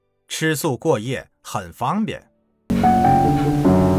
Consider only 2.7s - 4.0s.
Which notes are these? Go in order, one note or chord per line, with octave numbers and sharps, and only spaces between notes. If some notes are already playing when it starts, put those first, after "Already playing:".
Already playing: F#1
F#1 F#5
C#3 G5
D3
D3
F#2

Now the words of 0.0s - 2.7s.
吃宿过夜很方便。